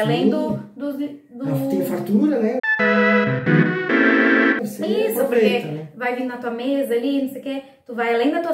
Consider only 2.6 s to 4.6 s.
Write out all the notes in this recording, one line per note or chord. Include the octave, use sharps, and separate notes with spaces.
A5
G#3 B4 E5
C3
D#3 F3 G#3 B3 F#4
F#4
A#3 C4 C#4 E4 G4 A4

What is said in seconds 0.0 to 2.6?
além do, do, do... Tem fartura, né?